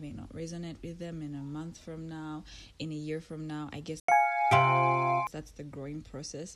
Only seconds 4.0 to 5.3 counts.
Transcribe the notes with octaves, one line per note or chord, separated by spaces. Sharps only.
F5 G#5 C#7
C3 F4 G4 C6 D7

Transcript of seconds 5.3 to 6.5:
that's the growing process.